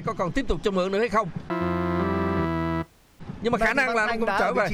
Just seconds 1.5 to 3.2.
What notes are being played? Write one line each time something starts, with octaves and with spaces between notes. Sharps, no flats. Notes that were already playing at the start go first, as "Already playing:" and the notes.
Already playing: F3 E4
F2
G3
E2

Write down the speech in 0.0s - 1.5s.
có còn tiếp tục cho mượn nữa hay không.